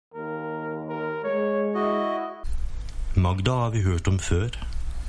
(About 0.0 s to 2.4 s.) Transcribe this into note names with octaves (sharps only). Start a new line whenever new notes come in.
D#2 A#4
A#4
G#3 C#5
E4 F#4 D#5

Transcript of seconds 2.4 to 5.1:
Magda har vi hørt om før.